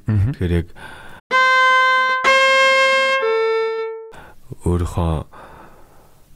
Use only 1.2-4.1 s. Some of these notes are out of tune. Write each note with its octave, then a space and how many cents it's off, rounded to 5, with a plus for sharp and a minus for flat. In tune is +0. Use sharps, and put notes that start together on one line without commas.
C5 -20
C5 +30
A4 +30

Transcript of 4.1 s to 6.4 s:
өөрийнхөө